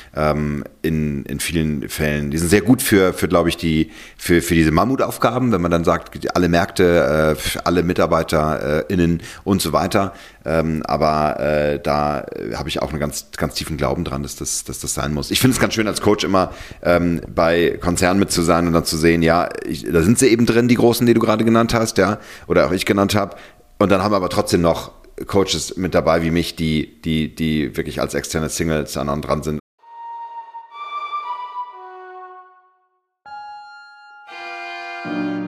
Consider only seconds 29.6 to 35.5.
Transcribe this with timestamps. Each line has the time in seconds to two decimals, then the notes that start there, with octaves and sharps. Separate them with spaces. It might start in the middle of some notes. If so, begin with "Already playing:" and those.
29.84 A#5
30.71 D6
31.26 B5
31.73 F#4
33.26 G#5 F6
34.28 F4 B4 G5 D6 F6
35.05 A#2 F#3 D4 D#4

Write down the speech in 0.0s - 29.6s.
ähm, in, in vielen Fällen. Die sind sehr gut für, für glaube ich, die, für, für diese Mammutaufgaben, wenn man dann sagt, alle Märkte, äh, alle MitarbeiterInnen äh, und so weiter. Ähm, aber äh, da äh, habe ich auch einen ganz, ganz tiefen Glauben dran, dass das, dass das sein muss. Ich finde es ganz schön als Coach immer ähm, bei Konzernen mit zu sein und dann zu sehen, ja, ich, da sind sie eben drin, die großen, die du gerade genannt hast, ja, oder auch ich genannt habe. Und dann haben wir aber trotzdem noch Coaches mit dabei wie mich, die, die, die wirklich als externe Singles an dran sind